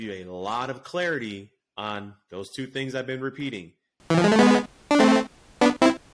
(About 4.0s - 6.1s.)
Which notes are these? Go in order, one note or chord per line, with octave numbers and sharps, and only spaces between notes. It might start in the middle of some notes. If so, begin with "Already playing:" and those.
E3
F3
G#3
A3
G#3 B3
D4
A3 C4
B3 D4
C4 E4